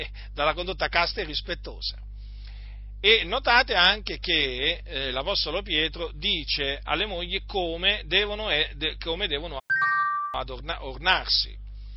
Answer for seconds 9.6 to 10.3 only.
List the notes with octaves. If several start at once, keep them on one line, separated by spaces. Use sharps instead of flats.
G6
A#6
D6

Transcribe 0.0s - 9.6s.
dalla condotta casta e rispettosa. E notate anche che eh, l'Apostolo Pietro dice alle mogli come devono, de, come devono